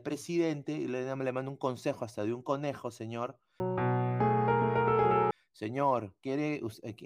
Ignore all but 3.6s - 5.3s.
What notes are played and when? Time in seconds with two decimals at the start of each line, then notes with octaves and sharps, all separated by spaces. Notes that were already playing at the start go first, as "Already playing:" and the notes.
Already playing: B2 F#3
3.77 B2
4.20 A3 G#4
4.48 A#4
4.61 A3
4.75 A#4
4.87 A4
4.99 F#3 G#4
5.11 A4